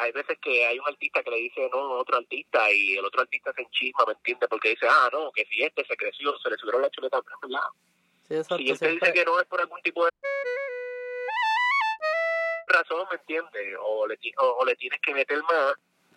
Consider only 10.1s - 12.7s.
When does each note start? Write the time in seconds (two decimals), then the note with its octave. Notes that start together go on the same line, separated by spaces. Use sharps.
10.24 C#5
10.45 B4
10.57 C#5
10.68 B4
11.29 A5
11.37 B5
11.43 A5
11.57 B5
11.71 C#6
11.81 A5
12.02 D#5
12.14 E5